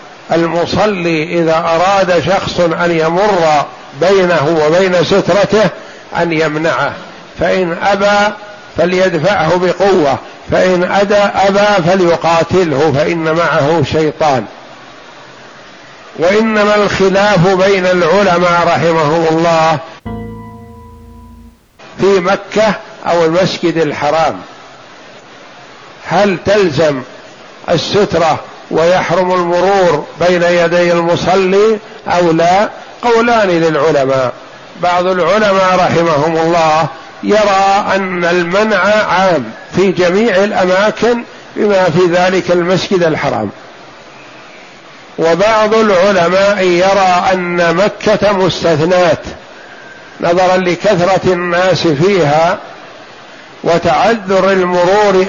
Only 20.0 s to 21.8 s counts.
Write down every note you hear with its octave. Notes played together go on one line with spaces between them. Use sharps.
A1 E2 A2 A#3 B5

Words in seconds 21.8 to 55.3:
في مكة أو المسجد الحرام. هل تلزم السترة ويحرم المرور بين يدي المصلي أو لا؟ قولان للعلماء. بعض العلماء رحمهم الله يرى أن المنع عام في جميع الأماكن بما في ذلك المسجد الحرام. وبعض العلماء يرى أن مكة مستثنات نظرا لكثرة الناس فيها وتعذر المرور